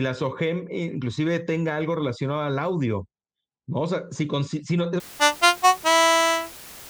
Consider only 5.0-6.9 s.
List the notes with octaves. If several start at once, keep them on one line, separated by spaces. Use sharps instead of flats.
D4
F4
F#4
E4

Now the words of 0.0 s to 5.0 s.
la SOGEM inclusive tenga algo relacionado al audio, ¿no? O sea, si, si no, es